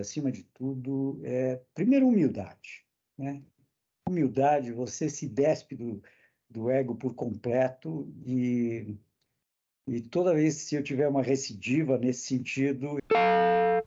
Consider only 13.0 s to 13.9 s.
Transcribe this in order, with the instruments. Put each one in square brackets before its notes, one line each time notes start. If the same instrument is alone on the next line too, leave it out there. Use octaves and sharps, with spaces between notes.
[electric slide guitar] A4 F5